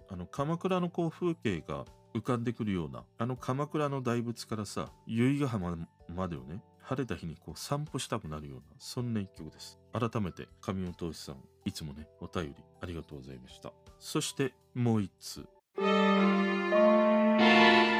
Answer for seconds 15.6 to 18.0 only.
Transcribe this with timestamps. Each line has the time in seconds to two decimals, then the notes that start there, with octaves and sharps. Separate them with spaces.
15.78 G3 G4 A4 D#5
16.16 F4
16.72 A3 D#5 C#6
17.39 F4 F#4 A#4 A5 B5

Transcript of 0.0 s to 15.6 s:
あの、鎌倉のこう風景が浮かんでくるような、あの鎌倉の大仏からさ、由比ヶ浜までをね、晴れた日にこう散歩したくなるような、そんな一曲です。改めて、上本推しさん、いつもね、お便りありがとうございました。そして、もう一通。